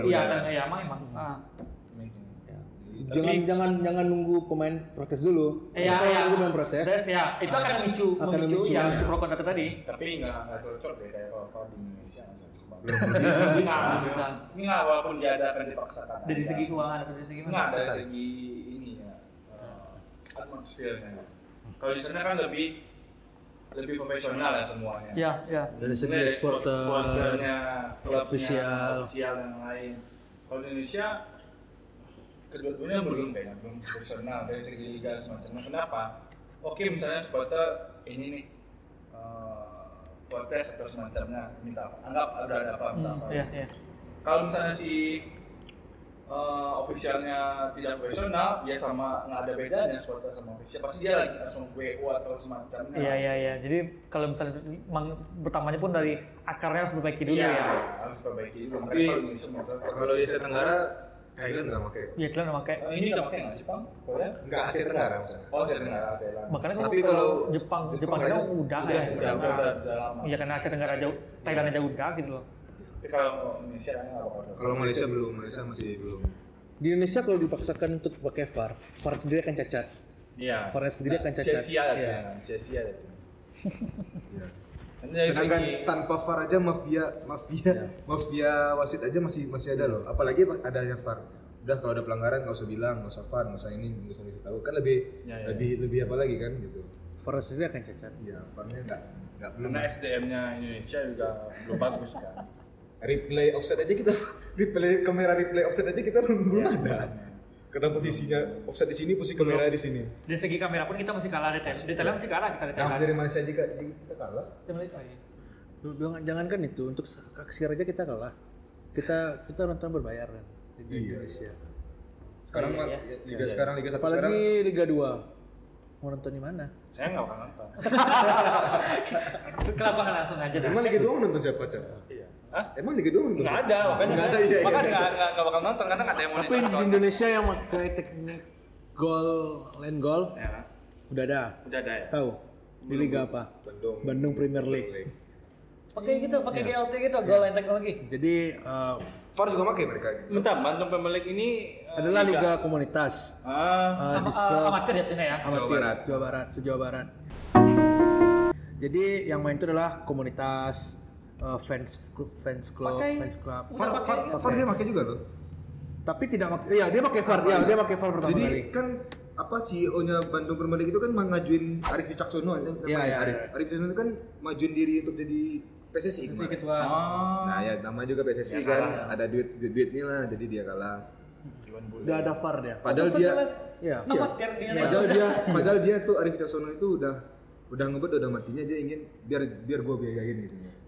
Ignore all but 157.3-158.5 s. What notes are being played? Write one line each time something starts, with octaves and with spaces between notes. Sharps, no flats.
A#2 G#3 B3 D#4 F#4
D#4
F4
F4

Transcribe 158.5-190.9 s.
Jadi yang main itu adalah komunitas eh, fans club, fans club, Pakai- fans club. Udah VAR, pakai VAR. VAR dia pakai juga loh. Tapi tidak mak iya dia pakai VAR, ya, dia pakai VAR pertama Jadi kali. kan apa CEO-nya Bandung Premier League itu kan mengajuin Arif Wicaksono namanya Iya, iya, Arif. iya. Arif Wicaksono itu kan majuin diri untuk jadi PSSI kemarin. ketua. oh. Nah ya nama juga PSSI Ya, kan kalah. ada duit duit duitnya lah jadi dia kalah. Udah ada VAR dia. Padahal dia jelas Iya. Padahal dia padahal dia tuh Arif Wicaksono itu udah udah ngebet udah matinya dia ingin biar biar gua biayain gitu.